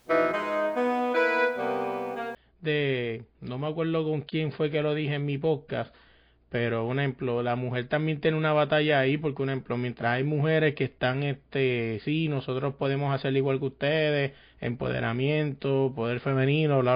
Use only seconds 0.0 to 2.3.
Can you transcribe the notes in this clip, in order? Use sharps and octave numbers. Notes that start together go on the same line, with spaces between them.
E2 B2 E3 F3 D#4
G#3 D#4
B3
A#3 E4 B4
C3 G3 A#3 B3
A#3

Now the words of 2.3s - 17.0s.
de, no me acuerdo con quién fue que lo dije en mi podcast, pero un ejemplo, la mujer también tiene una batalla ahí, porque un ejemplo, mientras hay mujeres que están, este, sí, nosotros podemos hacer igual que ustedes, empoderamiento, poder femenino, bla,